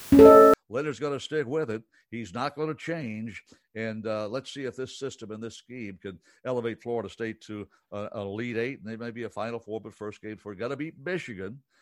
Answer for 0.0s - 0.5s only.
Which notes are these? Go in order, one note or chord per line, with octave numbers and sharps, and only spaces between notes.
C#4
A4
D#5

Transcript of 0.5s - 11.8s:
Leonard's going to stick with it. He's not going to change. And uh, let's see if this system and this scheme can elevate Florida State to an Elite Eight, and they may be a Final Four, but first game for got to beat Michigan.